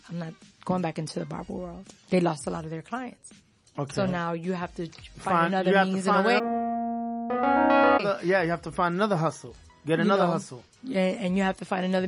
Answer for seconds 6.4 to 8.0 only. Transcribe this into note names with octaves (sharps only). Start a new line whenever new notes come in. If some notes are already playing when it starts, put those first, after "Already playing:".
Already playing: A#3
B3
C#4
D#4
C#4
B3